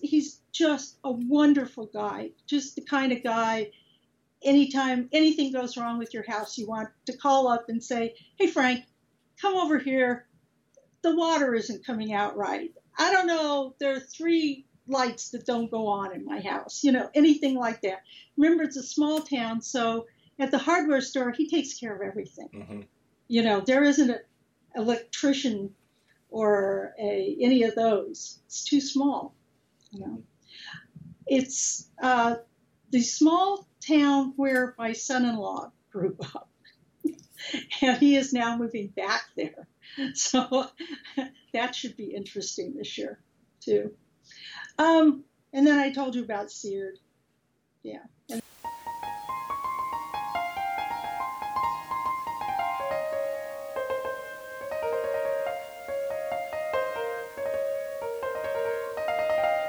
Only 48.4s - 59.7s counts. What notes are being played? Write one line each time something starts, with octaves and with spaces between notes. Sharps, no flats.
A#5
A#5
G#5
A#5
C6
C#6
C6
C6
A#5
G#5
F5
G5
G#5
A#5
G#5
C6
G#5
C6
A#5
C6
C6
A#5
G#5
G5
F5
C#5
D#5
C#5
C5
C5
C5
C#5
D#5
A#4
C5
C#5
D#5
C#5
F5
C#5
D#5
F5
D#5
C5
A#4
C#5
D#5
C#5
A#4
C5
D#5
C#5
A#4
A#4
D#5
F5
D#5
D#5
G5
F5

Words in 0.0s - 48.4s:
he's just a wonderful guy, just the kind of guy. Anytime anything goes wrong with your house, you want to call up and say, "Hey Frank, come over here. The water isn't coming out right. I don't know. There are three lights that don't go on in my house. You know, anything like that. Remember, it's a small town, so at the hardware store, he takes care of everything. hmm You know, there isn't an electrician or a, any of those. It's too small. You know, it's uh, the small town where my son-in-law grew up, and he is now moving back there. So that should be interesting this year too. Um, and then I told you about Seared. Yeah, and